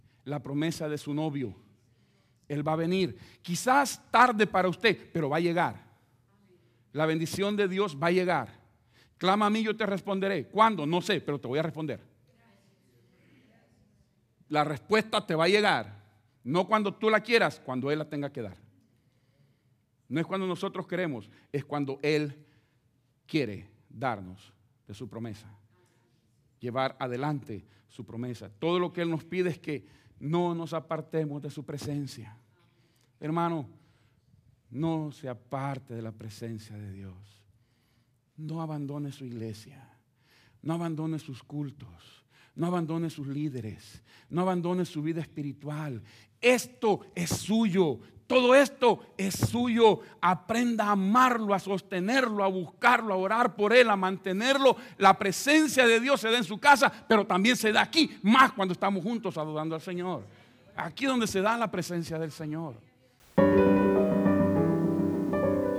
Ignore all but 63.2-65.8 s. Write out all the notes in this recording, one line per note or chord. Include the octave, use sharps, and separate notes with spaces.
G2 C#5
G3 B4
G2
B4
G3
G3 D#5
G2
G2 D5
G2
E3 G#4
G2
G2
G2
G2
G2 D5
G2 C#5
C5
B4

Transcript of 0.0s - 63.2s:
la promesa de su novio. Él va a venir. Quizás tarde para usted, pero va a llegar. La bendición de Dios va a llegar. Clama a mí, yo te responderé. ¿Cuándo? No sé, pero te voy a responder. La respuesta te va a llegar. No cuando tú la quieras, cuando Él la tenga que dar. No es cuando nosotros queremos, es cuando Él quiere darnos de su promesa. Llevar adelante su promesa. Todo lo que Él nos pide es que no nos apartemos de su presencia. Hermano, no se aparte de la presencia de Dios. No abandone su iglesia. No abandone sus cultos. No abandone sus líderes. No abandone su vida espiritual. Esto es suyo. Todo esto es suyo. Aprenda a amarlo, a sostenerlo, a buscarlo, a orar por él, a mantenerlo. La presencia de Dios se da en su casa, pero también se da aquí, más cuando estamos juntos adorando al Señor. Aquí donde se da la presencia del Señor.